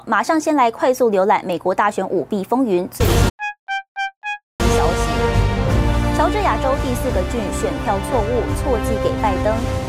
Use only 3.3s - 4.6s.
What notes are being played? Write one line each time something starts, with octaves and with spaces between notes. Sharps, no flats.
G#5
G5
G5
G#5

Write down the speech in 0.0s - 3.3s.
马上先来快速浏览美国大选舞弊风云最新